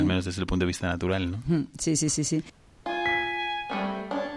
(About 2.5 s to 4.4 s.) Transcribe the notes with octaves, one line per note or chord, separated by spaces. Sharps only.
F4 G#5
B6
G3 A3 C4
C#4 D4